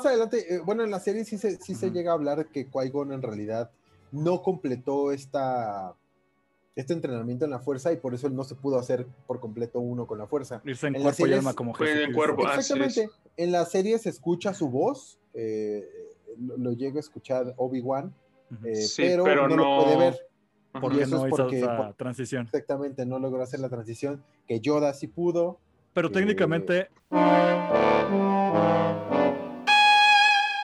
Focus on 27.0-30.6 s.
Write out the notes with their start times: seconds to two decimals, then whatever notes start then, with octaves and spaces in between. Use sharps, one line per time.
27.13 F3 D4 D#4
27.70 D2 A2 B3 D5
28.08 G3
28.50 G#2 E3
29.09 F#2 C#3 F#3 B3 D4
29.67 G#5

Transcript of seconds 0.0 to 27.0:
adelante, eh, bueno, en la serie sí se, sí se llega a hablar que Qui-Gon en realidad no completó esta, este entrenamiento en la fuerza y por eso él no se pudo hacer por completo uno con la fuerza. Irse en, cuerpo y alma como En cuerpo, Exactamente. En la serie se escucha su voz, eh, lo, llega a escuchar Obi-Wan, eh, pero, no, lo puede ver. Porque eso es porque, transición. Exactamente, no logró hacer la transición, que Yoda sí pudo, pero técnicamente